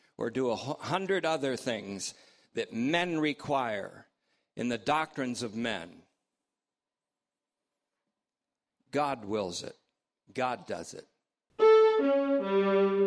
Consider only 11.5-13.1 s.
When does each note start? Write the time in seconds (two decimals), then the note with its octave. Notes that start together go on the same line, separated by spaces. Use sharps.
11.61 A4
12.02 C#4
12.43 G3